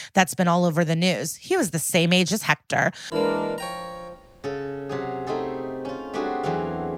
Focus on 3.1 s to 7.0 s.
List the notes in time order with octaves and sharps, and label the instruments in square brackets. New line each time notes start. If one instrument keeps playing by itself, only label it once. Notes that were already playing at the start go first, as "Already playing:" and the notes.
[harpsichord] E3 A#3 [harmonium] G#3 D4 A#4
[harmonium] F3 [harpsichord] C#5 G5 A#5
[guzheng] C#3 A4
C3 F#3 G#4
A3 C4 D#4 G#4 A4
C#4 F4
G3 A3 C4 D4 F#4 G#4
E2 E3 F#3 C4 F5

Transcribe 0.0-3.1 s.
that's been all over the news. He was the same age as hector.